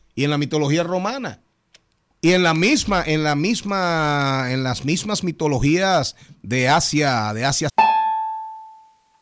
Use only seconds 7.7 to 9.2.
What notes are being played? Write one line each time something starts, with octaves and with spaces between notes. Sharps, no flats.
G#5 A5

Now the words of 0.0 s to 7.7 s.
y en la mitología romana? Y en la misma, en la misma, en las mismas mitologías de Asia, de Asia